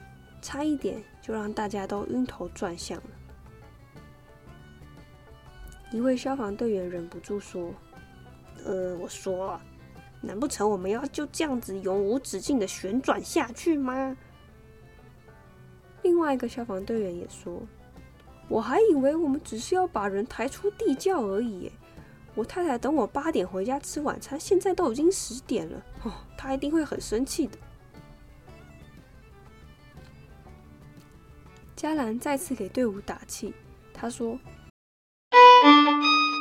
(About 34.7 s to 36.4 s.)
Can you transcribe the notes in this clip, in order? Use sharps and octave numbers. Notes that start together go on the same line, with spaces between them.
B4
D4
D#6